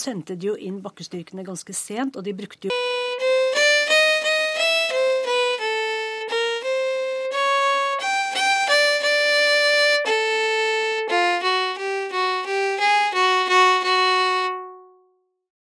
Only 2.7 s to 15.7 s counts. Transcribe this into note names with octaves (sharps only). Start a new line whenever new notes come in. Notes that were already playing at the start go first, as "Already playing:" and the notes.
Already playing: B4
C5
D5
D#5
D#5
E5
C5
B4
A4
A#4
C5
C#5
G5
G5
D5
D5
A4
F4
F#4
G4
F#4
G4
G#4
F#4
F#4
F#4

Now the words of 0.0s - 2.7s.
sendte de jo inn bakkestyrkene ganske sent, og de brukte